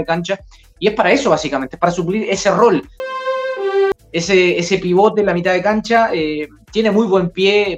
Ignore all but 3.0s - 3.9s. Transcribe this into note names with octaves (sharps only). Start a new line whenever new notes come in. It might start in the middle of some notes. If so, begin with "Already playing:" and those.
Already playing: C5
G4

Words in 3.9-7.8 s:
ese, ese pivote en la mitad de cancha. Eh, tiene muy buen pie.